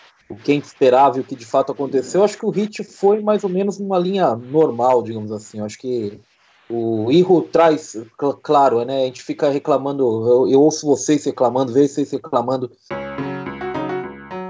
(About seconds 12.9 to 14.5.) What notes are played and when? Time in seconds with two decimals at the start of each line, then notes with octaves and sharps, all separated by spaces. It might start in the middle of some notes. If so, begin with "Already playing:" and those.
12.91 C#2 C#4
13.18 C#3 F#3
13.46 C#2
13.61 F#4
13.74 C#3 F#3 D#4
13.89 F#4
14.03 C#2
14.31 F#3